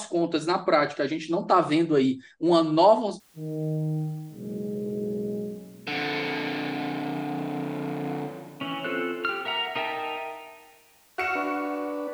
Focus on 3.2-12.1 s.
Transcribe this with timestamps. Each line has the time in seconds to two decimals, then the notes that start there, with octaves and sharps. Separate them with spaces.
3.37 D#3
4.31 F#1 B1 G#3
5.87 F2 D3
8.61 E3 C#4
8.85 C4 F4 A4 C5 F#6
9.25 G4 F6
9.45 A#4 E5 F#5 A#5
9.76 D#4 A#4 E5 G5 A5
11.18 F#4 E5 F6 C#7 E7
11.35 D4 B4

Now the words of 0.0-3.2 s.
contas, na prática, a gente não está vendo aí uma, nova,